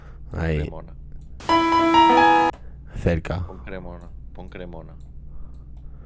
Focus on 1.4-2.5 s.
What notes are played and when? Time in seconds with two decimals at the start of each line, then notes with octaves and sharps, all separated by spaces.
1.49 E4 B5
1.72 B5
1.79 E4
1.94 A#5
2.09 B3
2.17 G#5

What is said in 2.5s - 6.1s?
cerca. Pon Cremona. Pon Cremona.